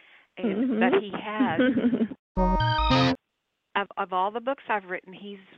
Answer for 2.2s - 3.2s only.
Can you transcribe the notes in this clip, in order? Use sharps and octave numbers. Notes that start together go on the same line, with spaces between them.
F1 F#3 D#4
A#2 G6
A1 D#6
C3 C4 A4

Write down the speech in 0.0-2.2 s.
And mm-hmm. but he has